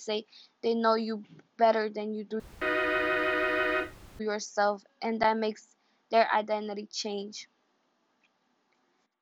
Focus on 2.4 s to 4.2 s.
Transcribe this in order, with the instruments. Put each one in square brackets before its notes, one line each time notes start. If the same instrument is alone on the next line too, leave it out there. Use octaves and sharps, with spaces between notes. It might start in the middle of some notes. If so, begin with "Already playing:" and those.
[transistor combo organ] D#4 F4 F#4 B4 D#5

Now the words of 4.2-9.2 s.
yourself, and that makes their identity change.